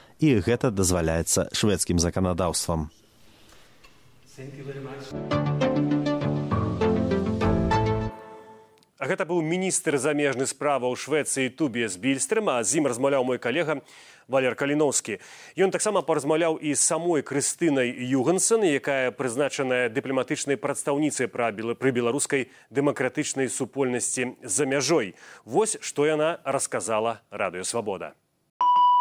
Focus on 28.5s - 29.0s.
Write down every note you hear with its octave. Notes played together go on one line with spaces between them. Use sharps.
B5
B5